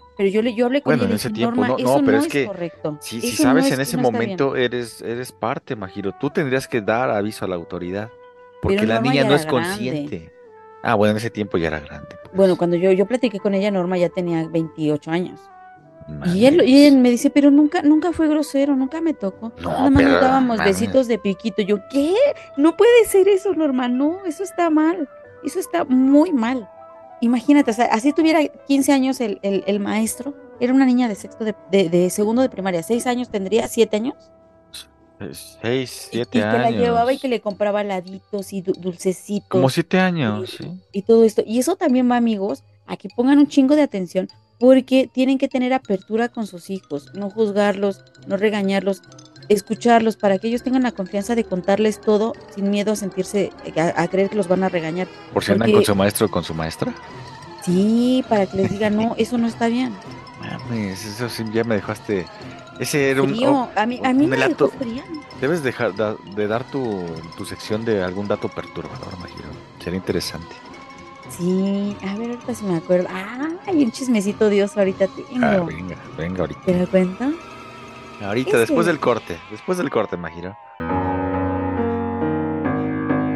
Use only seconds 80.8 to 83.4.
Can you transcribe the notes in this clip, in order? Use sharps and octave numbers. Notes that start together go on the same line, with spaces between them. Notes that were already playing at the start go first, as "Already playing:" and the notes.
Already playing: E2
F#2
F#2
A#3
D#3
G#1
G#1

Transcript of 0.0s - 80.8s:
Pero yo le yo hablé con Bueno, ella y en ese tiempo, Norma, no, no, eso pero no es que correcto. Si, sabes no en es- ese no está bien". momento eres, eres parte, Majiro. Tú tendrías que dar aviso a la autoridad. Porque Pero la Norma niña no es consciente. Ah, bueno, en ese tiempo ya era grande. Bueno, cuando yo, yo platiqué con ella, Norma ya tenía 28 años. Y él, y él me dice, pero nunca, nunca fue grosero, nunca me tocó. No, Nada más pero, nos dábamos mames. besitos de piquito. Yo, ¿qué? No puede ser eso, Norma. No, eso está mal. Eso está muy mal. Imagínate, o sea, así tuviera 15 años el, el- el maestro. Era una niña de sexto de, de- de segundo de primaria. ¿Seis años tendría? ¿Siete años? Seis, Y- siete y, que años. la llevaba y que le compraba heladitos y du- dulcecitos. Como siete años, sí. y todo esto. Y eso también va, amigos, a que pongan un chingo de atención porque tienen que tener apertura con sus hijos, no juzgarlos, no regañarlos, escucharlos para que ellos tengan la confianza de contarles todo sin miedo a sentirse, a, a creer que los van a regañar. Por si andan con su maestro o con su maestra. Sí, para que les digan, no, eso no está bien. Mames, eso sí ya me dejaste. Ese era un. Frío. oh, a mí, a mí me dejó. Debes dejar de dar tu, tu sección de algún dato perturbador, Majiro. Sería interesante. Sí, a ver, ahorita si me acuerdo. Ah, hay un chismecito Dios ahorita tengo. Ah, venga, venga ahorita. ¿Te lo cuento? Ahorita, Es después del corte. Después del corte, Majiro.